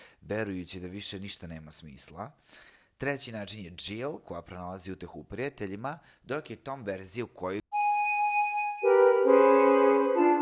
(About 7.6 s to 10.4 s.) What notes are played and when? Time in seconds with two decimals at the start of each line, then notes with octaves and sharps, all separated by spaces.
7.73 G#5
8.82 G4 A#4 B4
9.25 C#4 G#4 B4 C5
10.15 D4 F4 A5